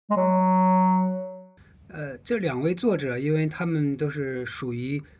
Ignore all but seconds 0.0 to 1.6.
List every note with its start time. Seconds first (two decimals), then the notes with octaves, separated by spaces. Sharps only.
0.10 G#3
0.16 F#3